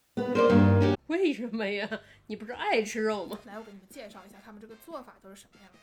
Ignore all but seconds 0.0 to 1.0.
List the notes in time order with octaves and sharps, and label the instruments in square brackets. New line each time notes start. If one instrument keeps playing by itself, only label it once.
[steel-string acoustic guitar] B3 B4
[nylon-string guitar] A#3 C#4 C5 [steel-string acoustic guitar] A#4 D5
[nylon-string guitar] G2 [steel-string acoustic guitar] D#3 A#3
[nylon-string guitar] C#4 F#4 G4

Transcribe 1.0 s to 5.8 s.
为什么呀？你不是爱吃肉吗？来，我给你们介绍一下他们这个做法都是什么样的。